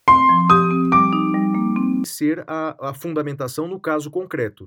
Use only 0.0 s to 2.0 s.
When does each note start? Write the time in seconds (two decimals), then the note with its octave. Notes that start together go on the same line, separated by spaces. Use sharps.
0.08 C4 C6
0.29 F3
0.50 G4 D#6
0.71 C4
0.92 G3 D6
1.13 D#4
1.34 G3
1.55 A#3
1.76 C4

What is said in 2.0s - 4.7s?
ser a, a fundamentação no caso concreto,